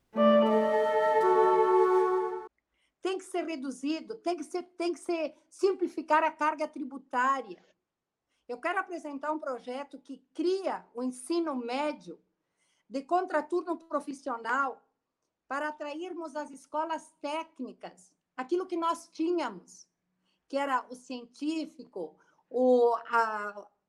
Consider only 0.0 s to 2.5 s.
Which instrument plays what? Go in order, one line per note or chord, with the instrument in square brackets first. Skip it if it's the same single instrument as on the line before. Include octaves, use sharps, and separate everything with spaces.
[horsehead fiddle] A3 D5
[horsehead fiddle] A4 [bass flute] D#5
[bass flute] F#4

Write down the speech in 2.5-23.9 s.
tem que ser reduzido, tem que ser, tem que ser simplificar a carga tributária. Eu quero apresentar um projeto que cria o ensino médio de contraturno profissional para atrairmos as escolas técnicas, aquilo que nós tínhamos, que era o científico, o a,